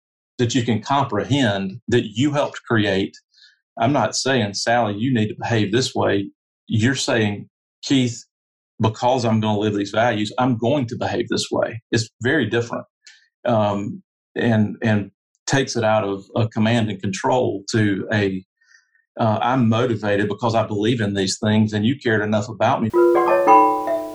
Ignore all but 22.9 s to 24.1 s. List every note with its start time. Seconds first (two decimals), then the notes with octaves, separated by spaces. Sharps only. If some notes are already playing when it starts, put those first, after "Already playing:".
22.94 F4 A#4 B4
23.15 G#4 D5 F#5 C6 C#6
23.26 C#5 D#5 A5 D6
23.47 D#4 A4 G5 B5 C#6
23.87 E5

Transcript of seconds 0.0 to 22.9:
that you can comprehend that you helped create. I'm not saying, Sally, you need to behave this way. You're saying, Keith, because I'm going to live these values, I'm going to behave this way. It's very different um, and and takes it out of a command and control to a uh, I'm motivated because I believe in these things, and you cared enough about me